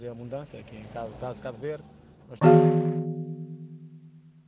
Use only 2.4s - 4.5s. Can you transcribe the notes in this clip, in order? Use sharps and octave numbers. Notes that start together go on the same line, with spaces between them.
D#3 E3 B3 F#4 G#4 F5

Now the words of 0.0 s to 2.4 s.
em abundância, aqui em caso, caso Cabo Verde, nós